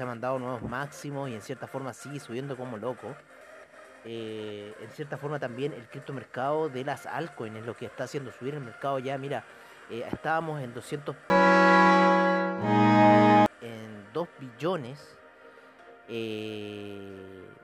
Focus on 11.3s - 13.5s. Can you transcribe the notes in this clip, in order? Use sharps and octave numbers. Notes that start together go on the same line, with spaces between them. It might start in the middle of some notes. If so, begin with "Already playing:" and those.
Already playing: F#3 C#4 E4 B4
A#2 G#3 D#4 G#4